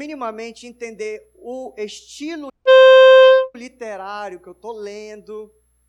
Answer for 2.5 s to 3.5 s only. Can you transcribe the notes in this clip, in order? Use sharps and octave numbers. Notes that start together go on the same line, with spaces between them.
C5